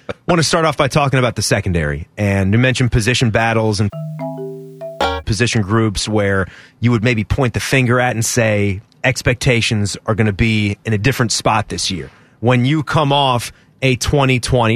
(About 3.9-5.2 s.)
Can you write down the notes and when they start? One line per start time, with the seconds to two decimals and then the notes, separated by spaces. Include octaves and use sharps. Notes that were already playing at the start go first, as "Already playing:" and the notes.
3.92 D#3 E5
4.19 C4 E5 G#5
4.38 G4
4.81 E5
5.01 D#2 C#4 A#4 G5